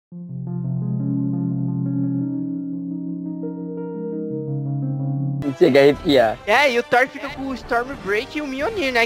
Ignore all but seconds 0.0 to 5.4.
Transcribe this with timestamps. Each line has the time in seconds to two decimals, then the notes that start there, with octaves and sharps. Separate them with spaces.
0.12 F3
0.29 C3
0.47 F3
0.64 C3
0.82 G#3
1.00 C#4
1.17 F3
1.34 F3
1.51 C3
1.68 F3
1.86 C#4
2.04 C#4
2.21 D#4
2.39 F3
2.55 F3
2.73 F3
2.91 D#4
3.08 F3
3.25 D#4
3.43 A#4
3.61 F3
3.77 A#4
3.95 G#3
4.12 D#4
4.30 C#3
4.48 C#3
4.65 C#3
4.82 C4
4.99 C#3
5.16 F3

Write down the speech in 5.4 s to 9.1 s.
Chega a arrepiar. é, e o Thor fica com o Stormbreak e o Mjolnir, né?